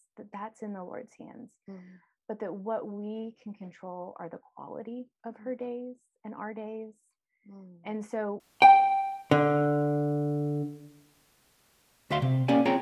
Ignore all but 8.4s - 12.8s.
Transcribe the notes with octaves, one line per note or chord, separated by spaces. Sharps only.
G5
D3
D2 F#4 E5 F5 C6
C3
A#3 C#4 G4 D5 G#5
C4 F4 G#4 C#5 G5 A#5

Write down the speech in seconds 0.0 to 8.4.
That that's in the Lord's hands. Mm. But that what we can control are the quality of her days and our days. Mm. And so